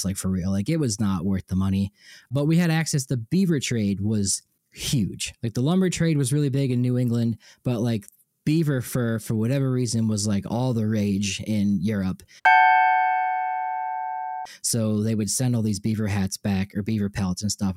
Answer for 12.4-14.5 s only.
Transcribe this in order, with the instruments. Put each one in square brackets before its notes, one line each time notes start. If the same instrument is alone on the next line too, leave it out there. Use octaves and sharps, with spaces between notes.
[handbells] F#5 A5 G6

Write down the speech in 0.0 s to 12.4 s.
Like for real, like it was not worth the money. But we had access. The beaver trade was huge. Like the lumber trade was really big in New England, but like beaver fur for whatever reason was like all the rage in Europe.